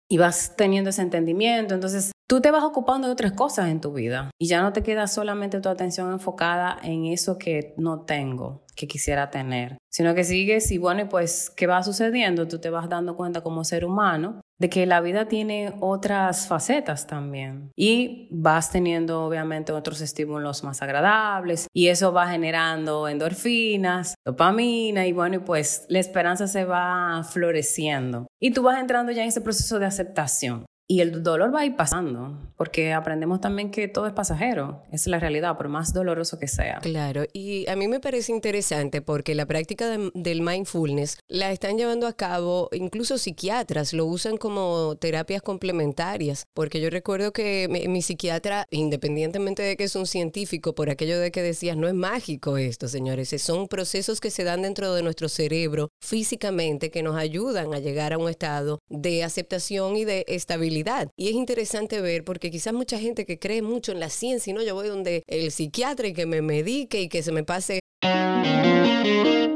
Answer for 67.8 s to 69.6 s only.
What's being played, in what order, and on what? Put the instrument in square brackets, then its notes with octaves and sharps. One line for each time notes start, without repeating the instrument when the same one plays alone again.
[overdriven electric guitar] F#3 [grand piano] C#5
[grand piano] D#4
B3
[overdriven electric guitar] D#3 [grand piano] C#4
[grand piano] C#4
[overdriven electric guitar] F3 [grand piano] B3
[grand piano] C#4
[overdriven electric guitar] A#3
G#3
[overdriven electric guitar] A#3 [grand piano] D#4